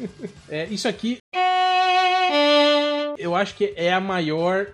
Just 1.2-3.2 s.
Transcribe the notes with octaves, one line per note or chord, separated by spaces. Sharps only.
F#4
D4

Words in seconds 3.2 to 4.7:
eu acho que é a maior,